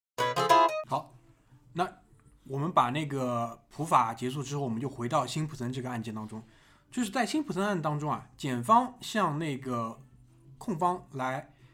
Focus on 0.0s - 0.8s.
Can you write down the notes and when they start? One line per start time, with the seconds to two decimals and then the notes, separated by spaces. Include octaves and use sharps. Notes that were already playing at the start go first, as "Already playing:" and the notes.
0.18 B2 B4 C#5
0.36 F3 G#4 A4
0.49 E4 F4 G#4 C5
0.69 D#5